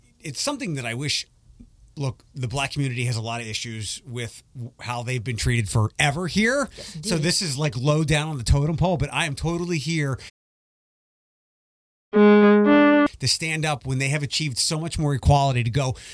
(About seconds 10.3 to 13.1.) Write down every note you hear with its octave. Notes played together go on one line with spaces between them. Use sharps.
G#3
D4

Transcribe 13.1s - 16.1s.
to stand up when they have achieved so much more equality to go,